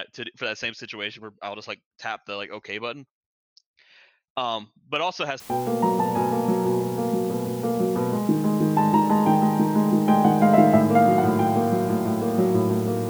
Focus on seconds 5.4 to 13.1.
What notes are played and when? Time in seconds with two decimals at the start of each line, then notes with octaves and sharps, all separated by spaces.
5.49 B2 G5
5.67 A#3
5.82 F#3 A#5
5.98 B2 A5
6.15 B2 G#5
6.32 A#3
6.48 F#3
6.65 B2
6.81 B2
6.98 A#3
7.13 F#3
7.30 B2
7.46 B2
7.63 A#3
7.80 F#3
7.96 B2
8.12 G#3
8.29 D#3
8.44 G#3
8.60 D#3
8.77 G#3 A5
8.93 D#3 A#5
9.10 G#3 A5
9.26 D#3 G5
9.42 G#3
9.59 D#3
9.75 G#3
9.92 D#3
10.08 G#3 G5
10.24 D#3 F#5
10.42 G#3 F5
10.53 E5
10.58 D#3 F5
10.73 A2 E5
10.90 A#3
10.95 F5
11.07 F#3
11.18 F#5
11.23 A2
11.39 A2 G5
11.56 A#3
11.72 F#3
11.89 A2
12.05 A2
12.21 A#3
12.38 F#3
12.54 A2
12.70 A2
12.87 A#3